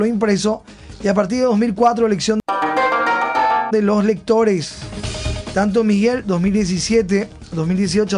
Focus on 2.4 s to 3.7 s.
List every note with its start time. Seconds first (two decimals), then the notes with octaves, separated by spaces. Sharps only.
2.48 G3
2.62 D#3
2.76 D#3 C5
2.92 A#3
3.06 F#3 A#4
3.21 C3
3.35 C3 A4
3.50 A#3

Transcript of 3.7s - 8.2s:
de los lectores. Tanto Miguel 2017, 2018,